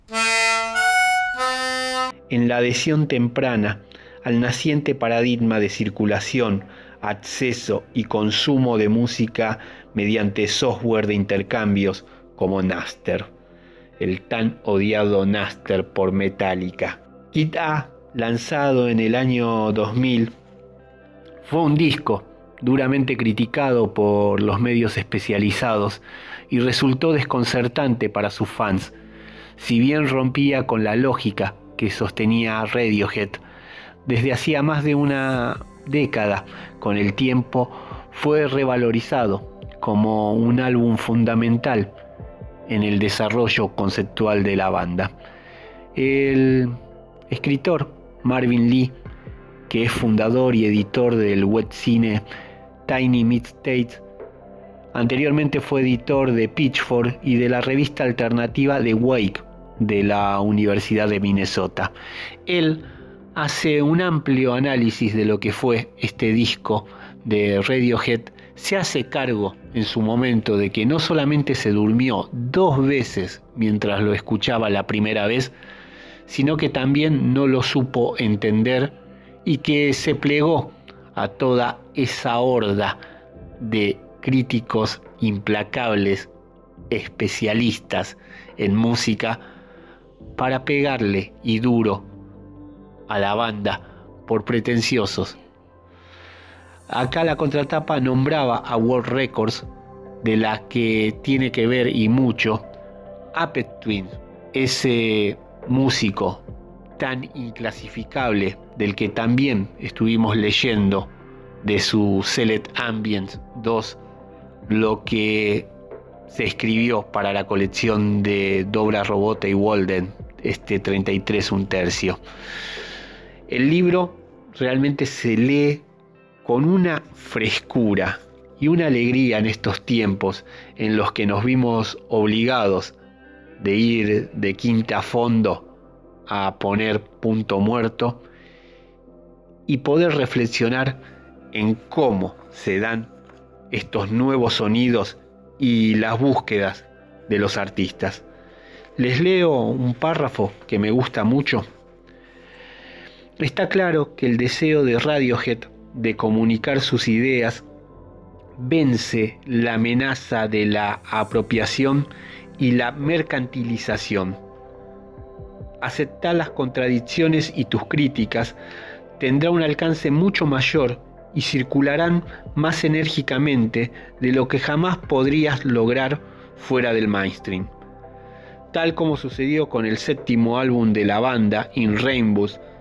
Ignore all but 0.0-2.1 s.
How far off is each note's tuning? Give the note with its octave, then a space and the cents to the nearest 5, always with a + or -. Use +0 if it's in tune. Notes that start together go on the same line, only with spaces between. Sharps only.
A3 +45
F#5 -5
C4 -30